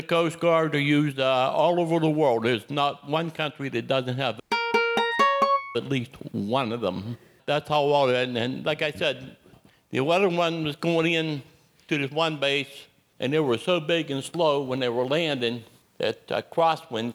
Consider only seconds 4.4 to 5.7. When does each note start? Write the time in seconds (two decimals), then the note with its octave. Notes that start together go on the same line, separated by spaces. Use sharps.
4.52 A#4
4.74 A#4
4.97 A#5
5.19 C#5
5.42 C#6